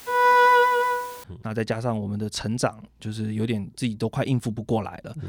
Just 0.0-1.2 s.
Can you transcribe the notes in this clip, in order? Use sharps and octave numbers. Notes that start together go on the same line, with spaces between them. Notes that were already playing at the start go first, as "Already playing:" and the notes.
B4